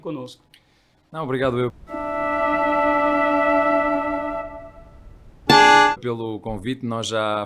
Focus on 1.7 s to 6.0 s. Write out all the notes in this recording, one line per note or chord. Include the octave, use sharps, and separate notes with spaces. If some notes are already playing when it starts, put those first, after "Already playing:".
D4 E5
D4 G#4 A5